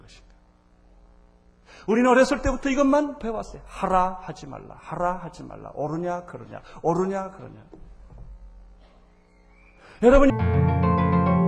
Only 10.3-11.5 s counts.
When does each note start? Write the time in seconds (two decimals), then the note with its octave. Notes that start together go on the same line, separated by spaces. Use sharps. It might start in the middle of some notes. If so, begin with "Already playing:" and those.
Already playing: A#2 A3
10.39 F2
10.53 C#3
10.68 F3 A#4
10.83 A3 C5
10.97 F2 B4
11.12 F3 C5
11.26 G3 C#5